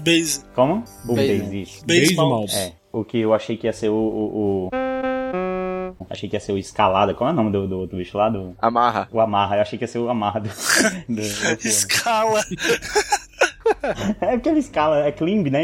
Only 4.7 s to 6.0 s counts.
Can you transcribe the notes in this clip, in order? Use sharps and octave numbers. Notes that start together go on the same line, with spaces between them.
C4
C4
F#3